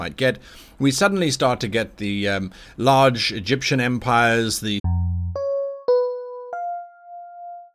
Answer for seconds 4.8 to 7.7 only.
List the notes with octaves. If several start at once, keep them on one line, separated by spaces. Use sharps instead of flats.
F2
C#5
B4
F5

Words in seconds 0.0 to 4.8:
might get, we suddenly start to get the um, large Egyptian empires, the